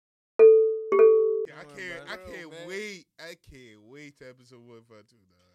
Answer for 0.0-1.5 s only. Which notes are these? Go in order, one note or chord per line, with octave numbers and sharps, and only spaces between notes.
A4
G4
A4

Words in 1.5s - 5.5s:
Yeah, I Don't worry can't. about I. Real, can't man. wait. I can't wait to episode one five two, dog.